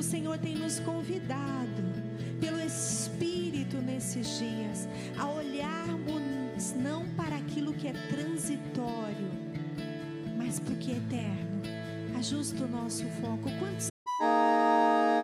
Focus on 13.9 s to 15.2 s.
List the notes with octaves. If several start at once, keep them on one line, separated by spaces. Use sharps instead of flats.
B5
A#3 D#4 G#4 A#5